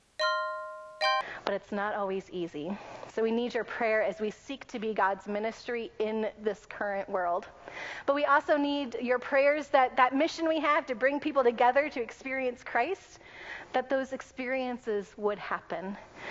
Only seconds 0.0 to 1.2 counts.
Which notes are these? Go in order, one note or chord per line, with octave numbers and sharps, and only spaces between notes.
D#5 C6 F6
D#5 G5 C6 G6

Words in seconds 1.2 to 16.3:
but it's not always easy. So we need your prayer as we seek to be God's ministry in this current world. But we also need your prayers that that mission we have to bring people together to experience Christ, that those experiences would happen.